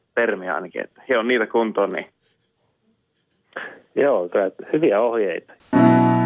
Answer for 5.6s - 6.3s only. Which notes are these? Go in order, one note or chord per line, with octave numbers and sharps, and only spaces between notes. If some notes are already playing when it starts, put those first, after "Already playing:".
B2 F#3 B3 E4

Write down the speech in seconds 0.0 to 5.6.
termiä ainakin, että hio niitä kuntoon, niin Joo, kyllä hyviä ohjeita.